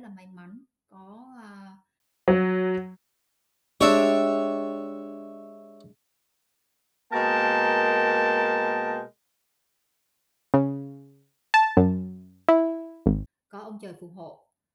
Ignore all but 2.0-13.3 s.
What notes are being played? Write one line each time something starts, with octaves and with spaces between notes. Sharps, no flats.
F#3
G#3 D4 G4 C#5 E5
B2 G#3 A#3 A#4 G5 A5
C#3
A5
F#2
E4
G#1